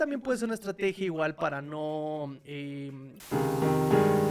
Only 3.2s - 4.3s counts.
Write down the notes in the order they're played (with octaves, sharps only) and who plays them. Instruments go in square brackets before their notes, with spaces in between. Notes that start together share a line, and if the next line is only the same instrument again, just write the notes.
[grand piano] C#2 C3 D#3 G#4
F2 C3 D#3
G2 D#3 G#3 G#4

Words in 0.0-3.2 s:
también puede ser una estrategia igual para no, eh,